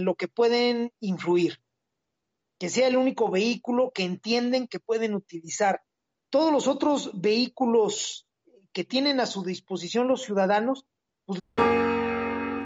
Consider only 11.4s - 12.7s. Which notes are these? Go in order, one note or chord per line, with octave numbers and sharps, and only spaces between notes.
C#2 F#2 A#3 G#5 D6